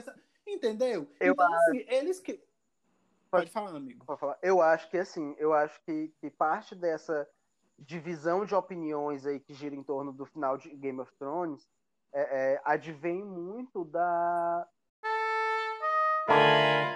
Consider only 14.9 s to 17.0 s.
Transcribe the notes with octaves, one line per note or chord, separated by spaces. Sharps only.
A4
D#5
D3 D#3 A3 F4 A#4 G#5 B5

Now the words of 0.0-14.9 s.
sa-" Entendeu? Eu então, assim, eles que. Pode falar, amigo. Pra falar. Eu acho que assim, eu acho que, que parte dessa divisão de opiniões aí que gira em torno do final de Game of Thrones é, é, advém muito da